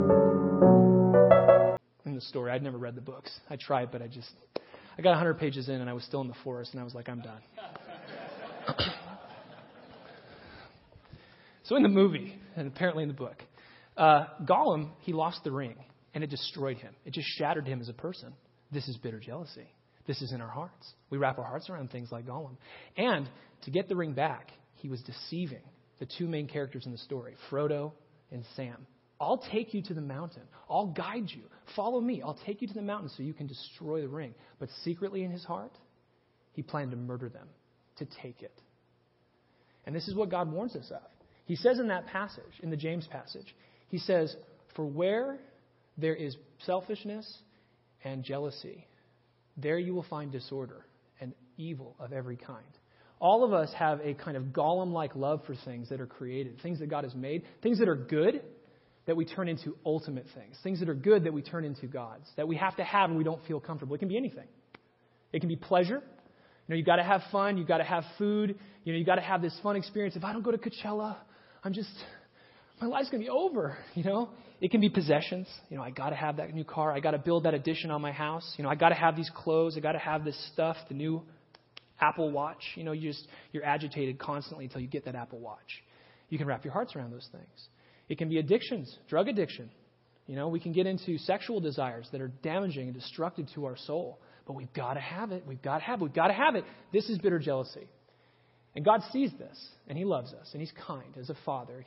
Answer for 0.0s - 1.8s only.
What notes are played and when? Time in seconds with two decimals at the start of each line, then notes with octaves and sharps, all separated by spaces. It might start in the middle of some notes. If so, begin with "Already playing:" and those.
Already playing: F#2 D3 G3
0.10 A4 C#5
0.62 B2 F#3 A4 C#5
1.13 B4 D5
1.31 C#5 E5
1.48 C#5 E5